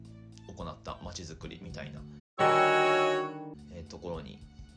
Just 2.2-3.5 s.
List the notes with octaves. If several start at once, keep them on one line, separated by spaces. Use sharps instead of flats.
D3 D#3 G3 F#4 C#5 D#5 G#5 E6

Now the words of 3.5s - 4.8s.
えー、ところに